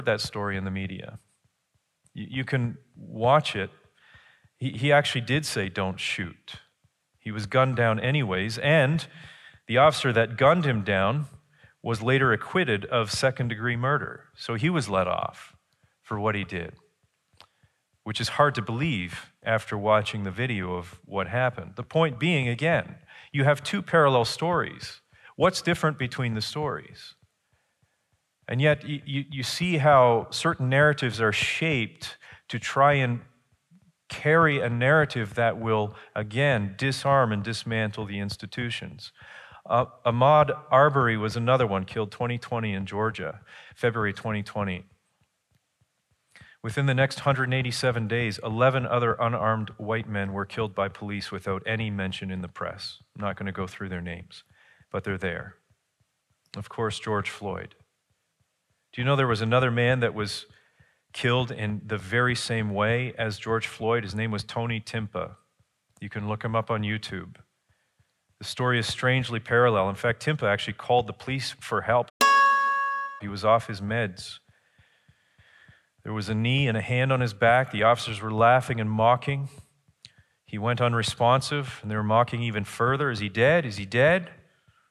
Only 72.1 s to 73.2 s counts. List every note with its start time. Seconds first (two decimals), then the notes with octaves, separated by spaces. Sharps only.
72.21 C#5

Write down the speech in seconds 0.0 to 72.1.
that story in the media. You, you can watch it. He, he actually did say, Don't shoot. He was gunned down anyways, and the officer that gunned him down was later acquitted of second degree murder. So he was let off for what he did, which is hard to believe after watching the video of what happened. The point being, again, you have two parallel stories. What's different between the stories? And yet, you, you see how certain narratives are shaped to try and carry a narrative that will, again, disarm and dismantle the institutions. Uh, Ahmaud Arbery was another one killed 2020 in Georgia, February 2020. Within the next 187 days, 11 other unarmed white men were killed by police without any mention in the press. I'm not going to go through their names, but they're there. Of course, George Floyd. Do you know there was another man that was killed in the very same way as George Floyd? His name was Tony Timpa. You can look him up on YouTube. The story is strangely parallel. In fact, Timpa actually called the police for help.